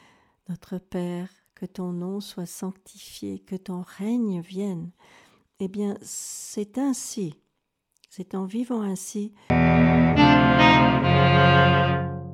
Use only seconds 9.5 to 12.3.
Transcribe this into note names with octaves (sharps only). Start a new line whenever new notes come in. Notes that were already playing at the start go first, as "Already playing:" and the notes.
Already playing: E2 B2
D2 C3 F3 D4
D#4
F#2 C#3 F3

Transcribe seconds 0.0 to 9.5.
Notre Père, que ton nom soit sanctifié, que ton règne vienne. Eh bien, c'est ainsi, c'est en vivant ainsi